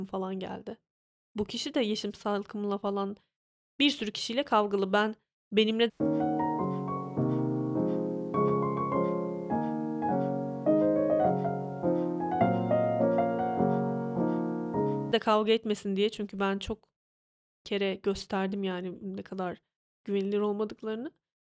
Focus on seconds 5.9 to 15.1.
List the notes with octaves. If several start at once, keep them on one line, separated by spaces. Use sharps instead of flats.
D#3 A#3 C#4
F#5
A#5
C#3 F#3 C#4 C6
C#6
C3 D#3 A#3 D#4
F3 G#3 C4 D#4
C#3 F3 G#3 C#6
C#6
C6
C#6
F3 G#3 C#4 C6
D#3 A#3 D#4 G#5
G#5
C#3 F#3 A#3 C#4 F#5
D#3 G#3 D#4 D#5
C5
C#5
D#5
F#5
C#3 F#3 C#4 F5
F5
F3 C4 D#4
G#5
F#5
A#2 F#3 C4 F5
D#5
F3 A#3 C#4 C#5
F5
F#5
C#3 F#3 A#3 C#4
F3 A#3 D#4
C#3 G#3 D#4 A#5